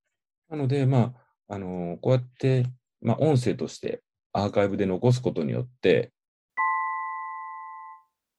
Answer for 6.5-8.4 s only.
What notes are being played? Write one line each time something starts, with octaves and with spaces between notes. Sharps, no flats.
A5 C6 B6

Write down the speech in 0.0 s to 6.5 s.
なので、まあ、あの、こうやって、まあ、音声としてアーカイブで残すことによって、